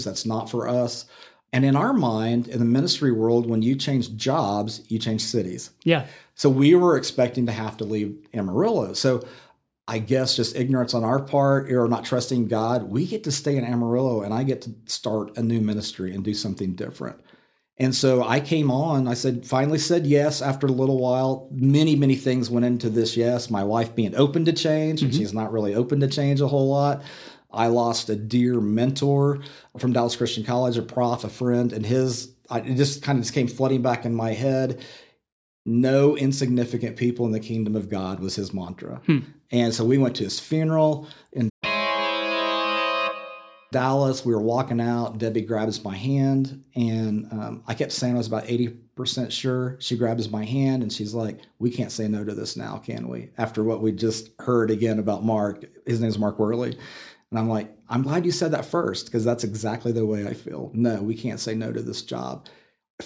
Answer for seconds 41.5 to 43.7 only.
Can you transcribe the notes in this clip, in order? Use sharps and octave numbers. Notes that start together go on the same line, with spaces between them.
E4 C5 C#5 D#5 G#5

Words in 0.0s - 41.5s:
That's not for us. And in our mind, in the ministry world, when you change jobs, you change cities. Yeah. So we were expecting to have to leave Amarillo. So I guess just ignorance on our part or not trusting God, we get to stay in Amarillo and I get to start a new ministry and do something different. And so I came on, I said, finally said yes after a little while. Many, many things went into this yes. My wife being open to change, mm-hmm. and she's not really open to change a whole lot. I lost a dear mentor from Dallas Christian College, a prof, a friend, and his, I, it just kind of just came flooding back in my head. No insignificant people in the kingdom of God was his mantra. Hmm. And so we went to his funeral in